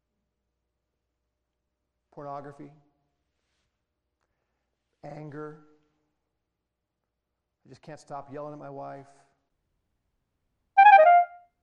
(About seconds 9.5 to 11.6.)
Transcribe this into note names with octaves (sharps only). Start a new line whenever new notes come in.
G5
G#5
G5
D#5
F5